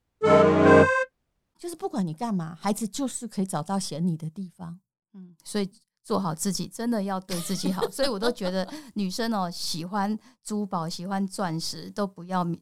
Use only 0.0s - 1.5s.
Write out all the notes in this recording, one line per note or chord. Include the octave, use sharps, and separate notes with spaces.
F#2 D#3 G#3 A4
C5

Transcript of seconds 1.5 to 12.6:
就是不管你干嘛，孩子就是可以找到嫌你的地方。嗯，所以做好自己，真的要对自己好。所以我都觉得女生哦，喜欢珠宝，喜欢钻石，都不要